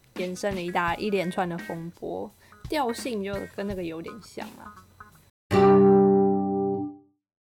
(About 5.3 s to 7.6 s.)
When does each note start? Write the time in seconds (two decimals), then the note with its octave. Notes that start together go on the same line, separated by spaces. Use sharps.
5.51 G2 C3 G4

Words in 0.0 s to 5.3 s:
延伸了一大一连串的风波，调性就跟那个有点像啊，